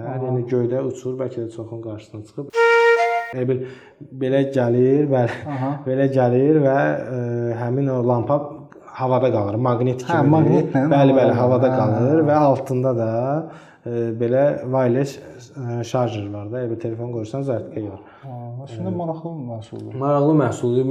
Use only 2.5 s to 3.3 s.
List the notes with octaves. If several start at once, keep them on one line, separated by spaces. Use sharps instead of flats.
A#4
F5